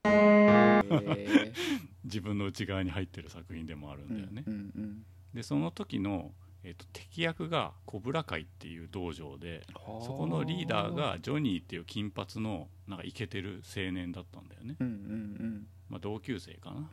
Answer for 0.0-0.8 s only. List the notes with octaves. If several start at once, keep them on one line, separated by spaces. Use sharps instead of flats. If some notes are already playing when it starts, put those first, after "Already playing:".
G#3
A#2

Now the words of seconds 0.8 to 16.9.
え自分の内側に入ってる作品でもあるんだよね、うんうん。でその時の、えっと敵役がコブラ会っていう道場ではあ。そこのリーダーがジョニーっていう金髪のなんかイケてる青年だったんだよね、うんうんまあ、同級生かな。